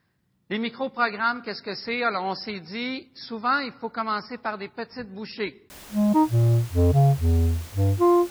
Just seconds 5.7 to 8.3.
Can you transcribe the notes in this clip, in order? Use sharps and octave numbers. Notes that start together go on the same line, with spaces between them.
G#3
D#4
A#2
F2
C#3
E2
G2
F4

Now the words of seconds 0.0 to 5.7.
Les micro-programmes, qu'est-ce que c'est? Alors, on s'est dit, souvent, il faut commencer par des petites bouchées.